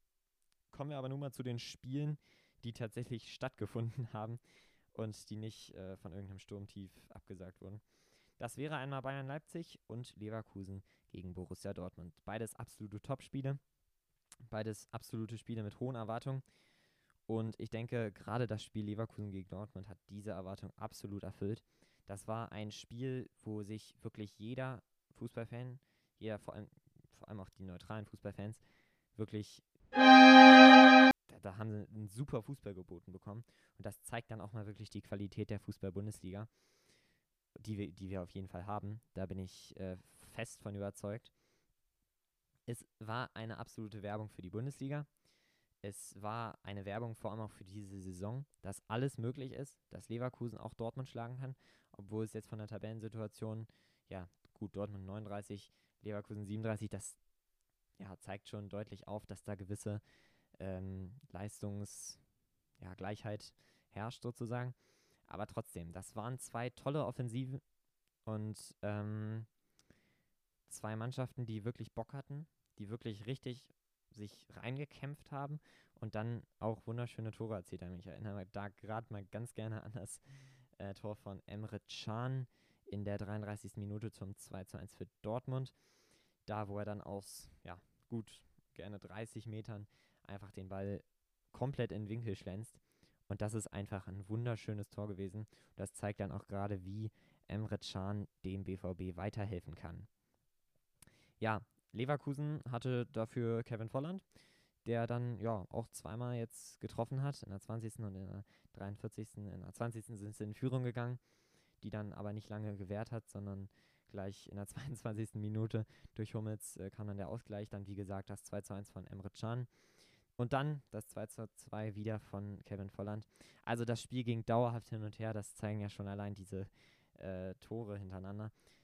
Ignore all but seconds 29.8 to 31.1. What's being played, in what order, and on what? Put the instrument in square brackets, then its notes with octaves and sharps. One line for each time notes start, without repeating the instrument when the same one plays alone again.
[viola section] C4 D#5 G5 G#5